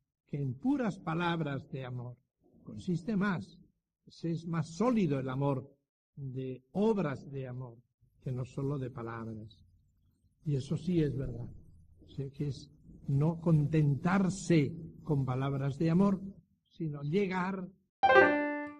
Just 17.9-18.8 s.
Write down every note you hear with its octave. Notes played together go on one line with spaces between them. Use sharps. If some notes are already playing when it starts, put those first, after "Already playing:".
G5
C5
G4
D4